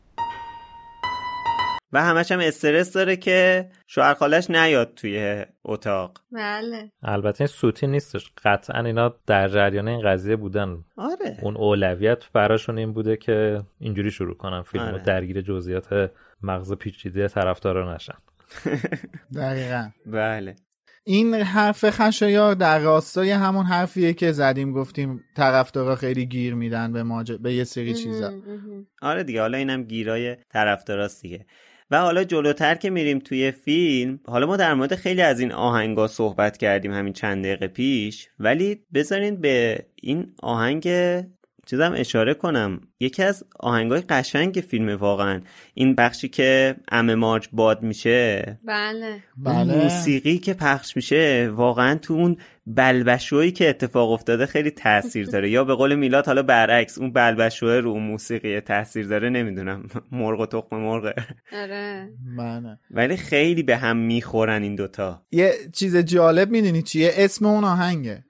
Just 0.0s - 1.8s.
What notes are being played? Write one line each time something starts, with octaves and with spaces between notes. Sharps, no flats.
A#5
B5
A#5
B5